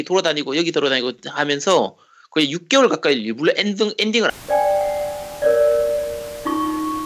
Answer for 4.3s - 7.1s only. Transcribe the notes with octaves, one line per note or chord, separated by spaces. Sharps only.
C5 D5 G5 G#5
F#5
A#4 C#5 D5
D#4 F4 C#6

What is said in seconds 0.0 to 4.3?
돌아다니고 여기 돌아다니고 하면서 거의 6개월 가까이 일부러 엔딩, 엔딩을